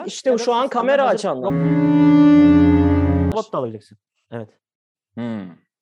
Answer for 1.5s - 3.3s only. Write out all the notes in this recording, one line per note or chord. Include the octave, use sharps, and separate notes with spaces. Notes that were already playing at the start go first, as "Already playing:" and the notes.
Already playing: E2 C#3 E3
D4
F2 C#3 F3